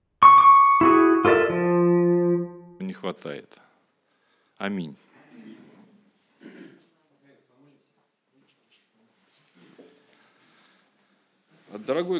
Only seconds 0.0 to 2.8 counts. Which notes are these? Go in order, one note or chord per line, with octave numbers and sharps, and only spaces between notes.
C#6
C#6 D6
E4 F#4 G#4
F4 A4 A#4 D5 E5
F3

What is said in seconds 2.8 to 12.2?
не хватает. Аминь. Дорогой